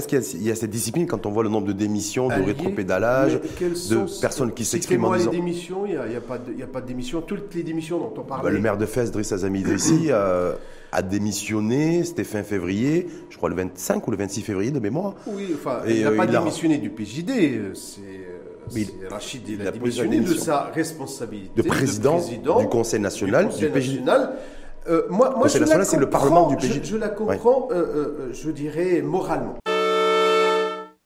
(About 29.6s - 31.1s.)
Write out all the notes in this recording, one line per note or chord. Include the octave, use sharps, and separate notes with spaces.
F#3 D#4 A4